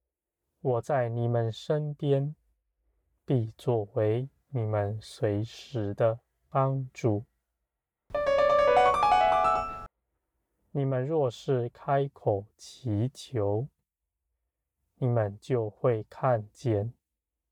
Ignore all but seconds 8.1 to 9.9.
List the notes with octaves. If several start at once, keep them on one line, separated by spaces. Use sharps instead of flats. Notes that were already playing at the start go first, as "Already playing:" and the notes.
D5
C#5
D5
D5
C#5
B4
F#5
C#6
D6
G#5
F#5
E5
D6
E6
E6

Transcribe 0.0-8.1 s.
我在你们身边，必作为你们随时的帮助。